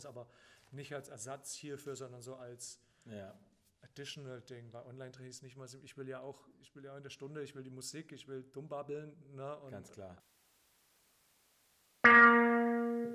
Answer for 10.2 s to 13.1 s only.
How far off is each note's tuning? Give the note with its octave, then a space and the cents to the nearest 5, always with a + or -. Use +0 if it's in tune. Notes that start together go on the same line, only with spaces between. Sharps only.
A#3 +15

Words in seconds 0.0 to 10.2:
Aber nicht als Ersatz hierfür, sondern so als ja. Additional Ding. Bei Online-Training ist nicht mal so, ich will ja auch, ich will ja in der Stunde, ich will die Musik, ich will dumm babbeln ne, und Ganz klar.